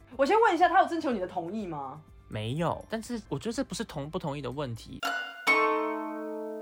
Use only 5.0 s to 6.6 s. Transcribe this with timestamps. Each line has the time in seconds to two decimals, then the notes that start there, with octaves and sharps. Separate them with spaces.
5.03 F5 F6 F#6
5.47 A3 D#4 C6 C#6